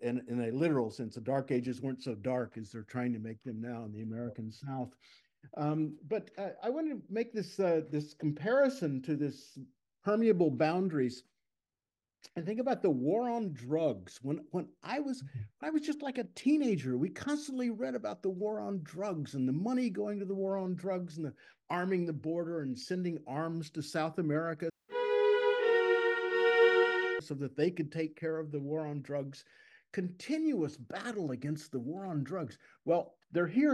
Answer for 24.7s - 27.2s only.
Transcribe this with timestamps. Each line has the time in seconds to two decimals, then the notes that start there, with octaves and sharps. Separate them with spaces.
24.92 G#4 B4
25.61 F#4 A#4
26.30 F#4 A#4